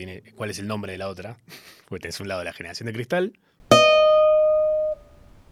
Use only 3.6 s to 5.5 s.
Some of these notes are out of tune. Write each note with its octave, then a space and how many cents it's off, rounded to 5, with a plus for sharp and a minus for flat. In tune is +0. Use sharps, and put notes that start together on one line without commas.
D#5 -15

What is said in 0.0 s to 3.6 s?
tiene, cuál es el nombre de la otra, porque tenés un lado de la generación de cristal,